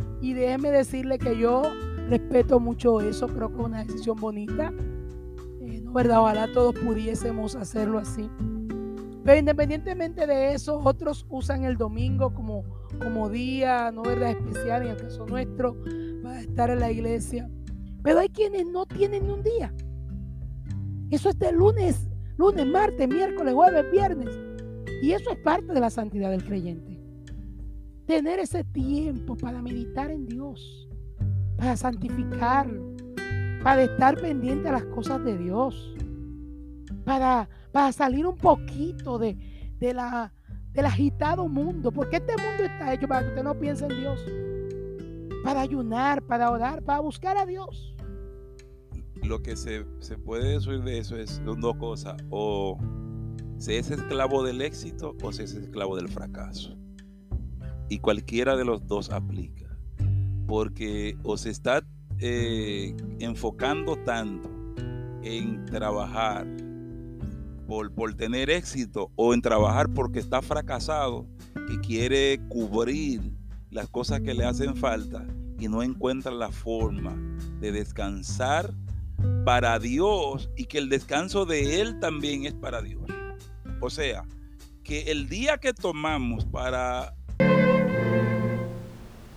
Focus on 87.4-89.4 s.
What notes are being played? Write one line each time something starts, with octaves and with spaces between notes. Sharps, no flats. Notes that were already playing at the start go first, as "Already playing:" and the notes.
Already playing: D3 F#3 A3 C5
A#2 F#3 A3 C5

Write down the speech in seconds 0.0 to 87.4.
y déjeme decirle que yo respeto mucho eso, creo que es una decisión bonita. Eh, no, ¿verdad? Ojalá todos pudiésemos hacerlo así. Pero independientemente de eso, otros usan el domingo como, como día, ¿no verdad? Especial en el caso nuestro, para estar en la iglesia. Pero hay quienes no tienen ni un día. Eso es de lunes, lunes, martes, miércoles, jueves, viernes. Y eso es parte de la santidad del creyente. Tener ese tiempo para meditar en Dios, para santificarlo, para estar pendiente a las cosas de Dios, para, para salir un poquito de, la, del agitado mundo, porque este mundo está hecho para que usted no piense en Dios, para ayunar, para orar, para buscar a Dios. Lo que se, se puede decir de eso es dos cosas, o se es esclavo del éxito o se es esclavo del fracaso. Y cualquiera de los dos aplica. Porque o se está eh, enfocando tanto en trabajar por, por tener éxito o en trabajar porque está fracasado, que quiere cubrir las cosas que le hacen falta y no encuentra la forma de descansar para Dios y que el descanso de Él también es para Dios. O sea, que el día que tomamos para